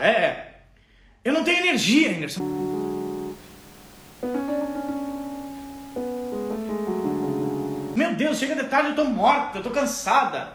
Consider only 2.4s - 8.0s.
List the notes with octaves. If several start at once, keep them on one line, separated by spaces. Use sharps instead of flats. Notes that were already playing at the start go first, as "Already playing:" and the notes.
Already playing: D3 F#3
F#3
G#3
B3
C#4
D4
D4
C#4
C#4
B3
G#3
A3
G#3
F#3
D3
C#3
D3